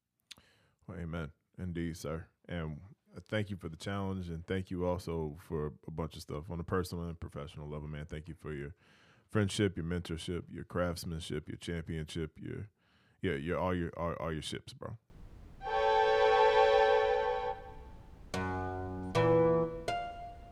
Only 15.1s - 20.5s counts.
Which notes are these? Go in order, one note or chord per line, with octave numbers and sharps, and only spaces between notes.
A4 B4 C#5 G5
F#2
E2 A#2 E3
F5